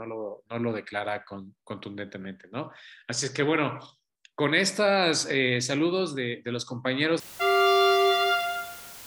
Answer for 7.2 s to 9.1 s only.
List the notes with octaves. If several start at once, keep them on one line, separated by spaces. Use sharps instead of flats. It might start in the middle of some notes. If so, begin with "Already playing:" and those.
G4 F5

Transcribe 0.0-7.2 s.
lo, no lo declara con, contundentemente, ¿no? Así es que bueno, con estos eh, saludos de, de, los compañeros